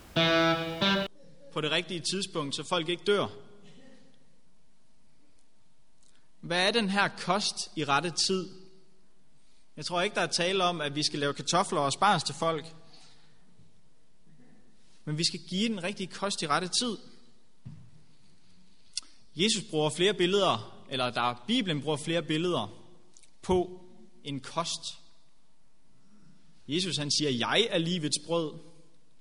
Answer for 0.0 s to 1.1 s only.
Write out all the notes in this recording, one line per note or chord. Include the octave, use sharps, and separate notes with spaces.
E3
G3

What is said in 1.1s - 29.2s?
på det rigtige tidspunkt, så folk ikke dør. Hvad er den her kost i rette tid? Jeg tror ikke, der er tale om, at vi skal lave kartofler og spars til folk. Men vi skal give den rigtige kost i rette tid. Jesus bruger flere billeder, eller der Bibelen bruger flere billeder på en kost. Jesus han siger, jeg er livets brød.